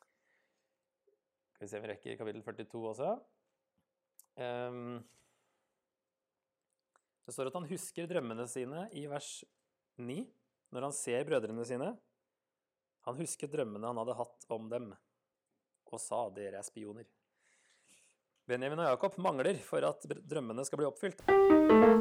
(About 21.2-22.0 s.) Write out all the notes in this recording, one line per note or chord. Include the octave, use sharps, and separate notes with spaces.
G4
D#4
A3
A#3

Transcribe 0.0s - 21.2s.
Skal vi se om vi rekker kapittel 42 også. Um, det står at han husker drømmene sine i vers 9. når han ser brødrene sine. Han husket drømmene han hadde hatt om dem, og sa dere er spioner. Benjamin og Jakob mangler for at drømmene skal bli oppfylt.